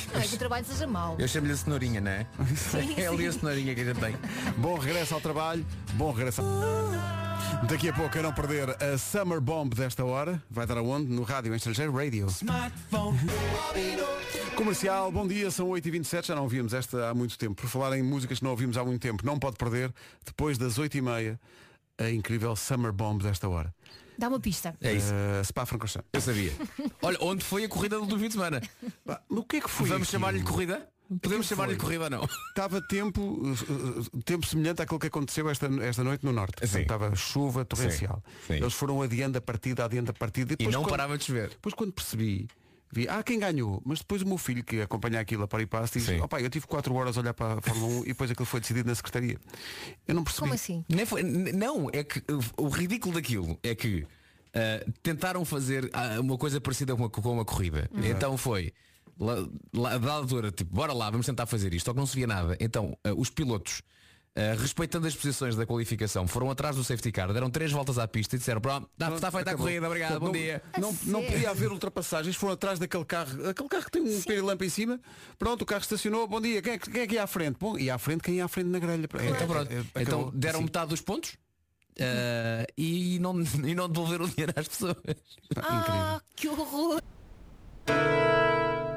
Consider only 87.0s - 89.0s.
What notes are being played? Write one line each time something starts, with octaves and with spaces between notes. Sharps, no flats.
B2 D3 E4 A#4 E5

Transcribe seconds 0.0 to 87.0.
Não é que o trabalho seja mau. Eu chamo-lhe a cenourinha, não é? é ali a cenourinha que a gente tem. Bom regresso ao trabalho, bom regresso ao... Daqui a pouco, a não perder a Summer Bomb desta hora. Vai dar aonde? No rádio em estrangeiro, radio. Comercial, bom dia, são 8h27, já não ouvimos esta há muito tempo. Por falar em músicas que não ouvimos há muito tempo, não pode perder, depois das 8h30, a incrível Summer Bomb desta hora. Dá uma pista. É isso. Uh, Spa Francorchamps. Eu sabia. Olha, onde foi a corrida do fim de semana? O que é que foi Vamos chamar-lhe corrida? Podemos chamar-lhe corrida ou não? Estava tempo, uh, uh, tempo semelhante àquilo que aconteceu esta, esta noite no Norte. Sim. Estava chuva torrencial. Sim, sim. Eles foram adiando a partida, adiando a partida. E depois não quando- parava de chover. Depois quando percebi, vi, ah, quem ganhou? Mas depois o meu filho, que acompanha aquilo a par e passo, disse, Sim. ó pai, eu tive 4 horas a olhar para a Fórmula 1 e depois aquilo foi decidido na Secretaria. Eu não percebi. Como assim? Foi- não, é que uh, o ridículo daquilo é que uh, tentaram fazer uh, uma coisa parecida com uma, com uma corrida. Então foi da altura, tipo, bora lá, vamos tentar fazer isto, só que não se via nada. Então, uh, os pilotos, uh, respeitando as posições da qualificação, foram atrás do safety car, deram três voltas à pista e disseram, pronto, está, está feita a Acabou. corrida, obrigado, Portanto, bom não, dia. Não, A não sério? podia haver ultrapassagens, foram atrás daquele carro, aquele carro que tem um pirilampo em cima, pronto, o carro estacionou, bom dia, quem é, que- quem é que ia à frente? Bom, ia à frente quem ia à frente na grelha. Então pronto. É, é, então deram Assim. metade dos pontos uh, e, não, e não devolveram o dinheiro às pessoas. Ah, que horror!